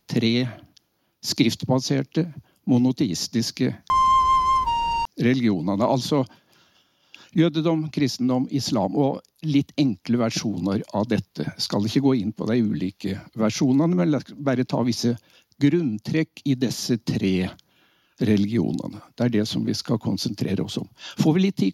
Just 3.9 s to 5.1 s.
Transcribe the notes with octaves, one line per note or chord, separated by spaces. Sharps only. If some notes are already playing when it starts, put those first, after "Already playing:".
Already playing: C6
A#5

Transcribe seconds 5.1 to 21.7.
religionene. Altså jødedom, kristendom, islam og litt enkle versjoner av dette. Skal ikke gå inn på de ulike versjonene, men bare ta visse grunntrekk i disse tre religionene. Det er det som vi skal konsentrere oss om. Får vi litt tid,